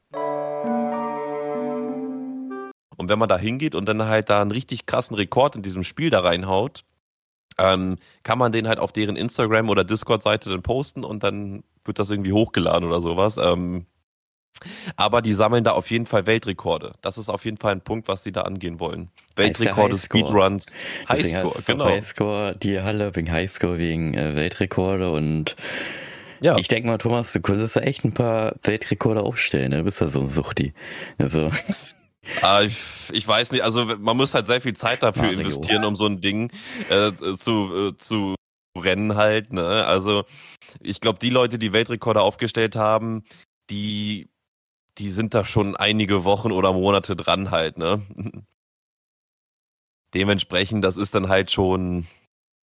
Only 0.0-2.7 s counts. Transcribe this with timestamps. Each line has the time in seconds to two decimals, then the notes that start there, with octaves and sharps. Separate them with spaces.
0.14 D3 C#5 E5 B5
0.64 A#3 F#5
0.92 A#5 D6
1.55 B3
1.89 C4
2.51 G4